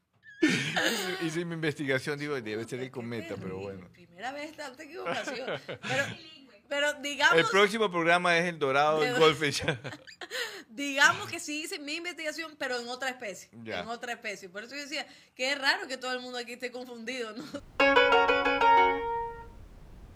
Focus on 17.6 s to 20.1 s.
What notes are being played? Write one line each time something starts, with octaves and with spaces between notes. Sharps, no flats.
C#4 C#5
C#4 B4
F#4 A#4
C#4 B4
C#4 B4
C#4 A#4
F#4